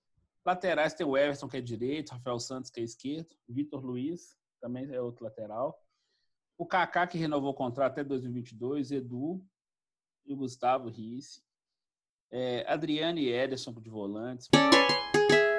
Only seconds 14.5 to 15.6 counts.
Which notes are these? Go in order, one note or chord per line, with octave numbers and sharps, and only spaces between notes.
C#4 A4 D5
B4 C#5 G#5 C6
C6
G#4
G#4 E5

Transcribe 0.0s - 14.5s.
Laterais tem o Everton, que é direito, Rafael Santos, que é esquerdo, Vitor Luiz, também é outro lateral. O Kaká, que renovou o contrato até 2022, Edu e o Gustavo Risse. É, Adriane e Ederson de volantes.